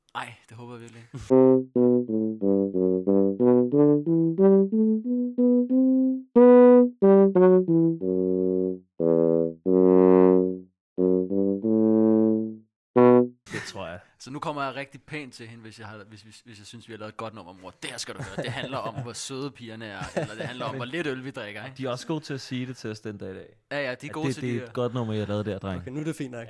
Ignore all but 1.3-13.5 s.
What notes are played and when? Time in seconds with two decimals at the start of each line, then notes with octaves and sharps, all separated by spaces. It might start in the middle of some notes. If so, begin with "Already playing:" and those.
Already playing: C3
1.75 B2
2.08 A2
2.42 G2
2.74 F#2
3.07 G2
3.40 B2
3.73 D3
4.06 E3
4.39 G3
4.72 A3
5.05 B3
5.38 B3
5.70 C4
6.36 B3
7.02 G3
7.35 F#3
7.68 E3
8.02 F#2
9.00 E2
9.66 F#2
10.98 F#2
11.31 G2
11.64 A2
12.96 B2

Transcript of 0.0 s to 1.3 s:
Nej, det håber jeg virkelig ikke.